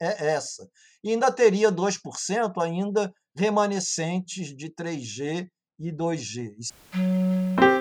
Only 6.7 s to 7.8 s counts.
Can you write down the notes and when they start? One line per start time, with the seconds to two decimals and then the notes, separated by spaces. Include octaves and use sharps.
6.93 F#3
7.58 C4 G4